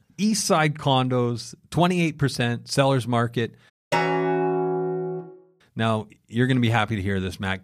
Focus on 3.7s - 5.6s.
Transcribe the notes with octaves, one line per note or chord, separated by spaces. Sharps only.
E3 C#4 F#4 A#5